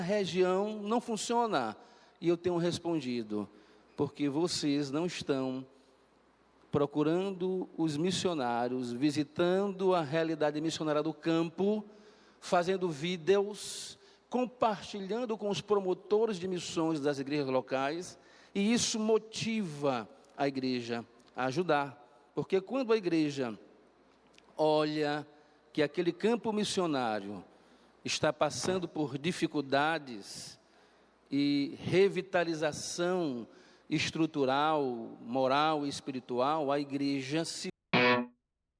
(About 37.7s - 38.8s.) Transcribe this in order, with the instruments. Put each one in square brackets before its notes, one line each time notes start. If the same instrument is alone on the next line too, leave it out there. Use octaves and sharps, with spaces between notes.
[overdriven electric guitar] B2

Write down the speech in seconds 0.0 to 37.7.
região não funciona? E eu tenho respondido: porque vocês não estão procurando os missionários, visitando a realidade missionária do campo, fazendo vídeos, compartilhando com os promotores de missões das igrejas locais, e isso motiva a igreja a ajudar, porque quando a igreja olha que aquele campo missionário está passando por dificuldades e revitalização estrutural, moral e espiritual, a igreja se